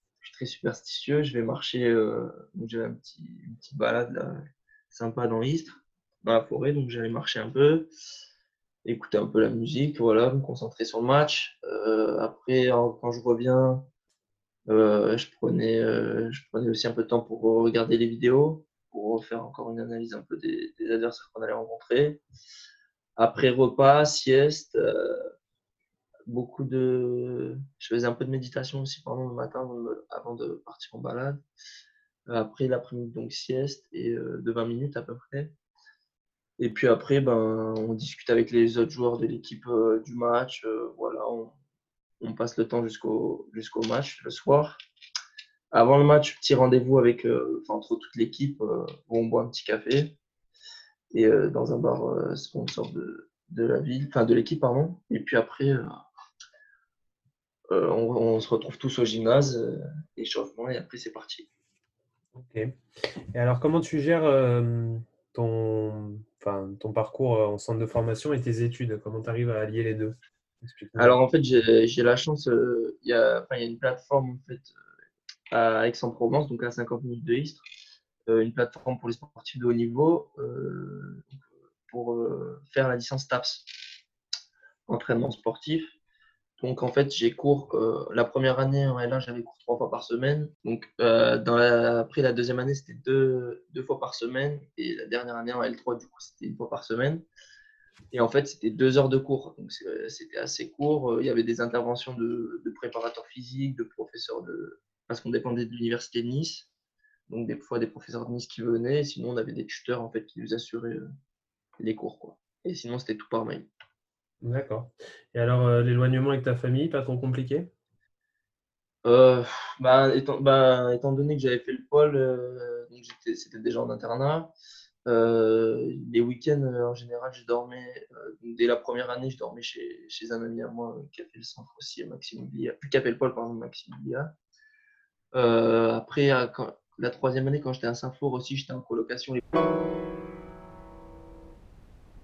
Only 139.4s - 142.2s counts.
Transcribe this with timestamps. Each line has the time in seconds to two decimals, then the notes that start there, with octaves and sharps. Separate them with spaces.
139.53 D#3 E3 F#3 E4 B4 C#6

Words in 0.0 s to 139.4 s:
Je suis très superstitieux. Je vais marcher. euh, donc, petit, une petite balade sympa dans l'Istre, dans la forêt. Donc, j'allais marcher un peu, écouter un peu la musique, voilà, me concentrer sur le match. Après, quand je reviens, je prenais, je prenais aussi un peu de temps pour regarder les vidéos, pour faire encore une analyse un peu des adversaires qu'on allait rencontrer. Après repas, sieste, euh, beaucoup de. Je faisais un peu de méditation aussi pendant le matin avant de, partir en balade. Euh, Après l'après-midi, donc sieste et euh, de 20 minutes à peu près. Et puis après, ben, on discute avec les autres joueurs de l'équipe du match. voilà, on, on passe le temps jusqu'au jusqu'au match le soir. Avant le match, petit rendez-vous avec, entre toute l'équipe où on boit un petit café et euh, dans un bar euh, sponsor de, de la ville, enfin de l'équipe, pardon. Et puis après, euh, on, on se retrouve tous au gymnase, échauffement, et après c'est parti. Ok. Et alors, comment tu gères ton, enfin, ton parcours en centre de formation et tes études? Comment tu arrives à allier les deux? Alors en fait, j'ai la chance, euh, il y a, y a une plateforme en fait, à Aix-en-Provence, donc à 50 minutes de Istres, une plateforme pour les sportifs de haut niveau euh, pour euh, faire la licence TAPS, entraînement sportif. Donc en fait, j'ai cours, euh, la première année en L1, j'avais cours trois fois par semaine. Donc euh, après la deuxième année, c'était deux, deux fois par semaine. Et la dernière année en L3, du coup, c'était une fois par semaine. Et en fait, c'était deux heures de cours. Donc c'était assez court. Euh, Il y avait des interventions de, de préparateurs physiques, de professeurs de. Parce qu'on dépendait de l'université de Nice. Donc des fois des professeurs de Nice qui venaient. Sinon, on avait des tuteurs en fait qui nous assuraient euh, les cours. Quoi. Et sinon, c'était tout par mail. D'accord. Et alors, euh, l'éloignement avec ta famille, pas trop compliqué? Euh, bah, étant, bah, étant donné que j'avais fait le pôle, euh, c'était déjà en internat. Les week-ends, en général, je dormais. dès la première année, je dormais chez, chez un ami à moi qui a fait le centre aussi, Maxime. Plus fait le pôle, pardon, Maxime. Euh, après, quand- la troisième année, quand j'étais à Saint-Flour aussi, j'étais en colocation les